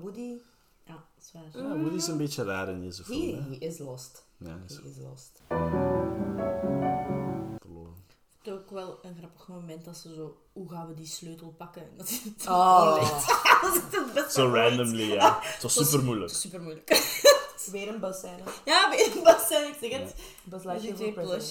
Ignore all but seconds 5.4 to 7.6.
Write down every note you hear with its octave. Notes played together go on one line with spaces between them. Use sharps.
E2 B4 D5
B2 F#3 C#4
A2
G3 D4
D2 C#5 E5
C#3 F#3 C#4
D2 D5 F#5
C#3 F#3
A2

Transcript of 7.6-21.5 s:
verloren. Het is ook wel een grappig moment dat ze zo... Hoe gaan we die sleutel pakken? En dat het Oh. is het beste Zo randomly, ja. Het was super moeilijk. Super moeilijk. Weer een busscène. ja, bij een bas zijn, ik zeg het. Buzz Je Lightyear twee voor president.